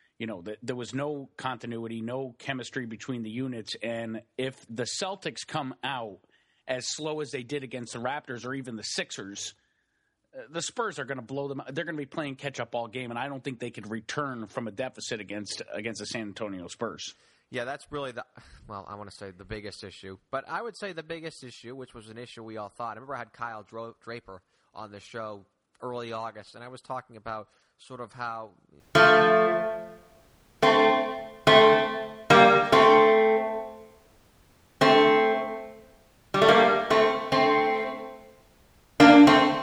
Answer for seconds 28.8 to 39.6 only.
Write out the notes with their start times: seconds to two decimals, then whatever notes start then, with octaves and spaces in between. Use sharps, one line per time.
28.95 F3 A3
30.62 A3 C4
31.47 A3 C4
32.30 G3 A#3
32.72 A3 C4
34.81 A3 C4
36.34 G3
36.42 A3
36.48 G3 A#3
36.90 A3 C4
37.32 A3 C4
39.00 A#3 D4
39.27 A3 C4